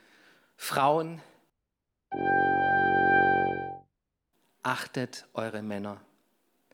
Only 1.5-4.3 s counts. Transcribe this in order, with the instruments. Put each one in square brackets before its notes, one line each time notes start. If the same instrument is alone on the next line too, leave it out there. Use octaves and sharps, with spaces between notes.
[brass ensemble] F#1 G5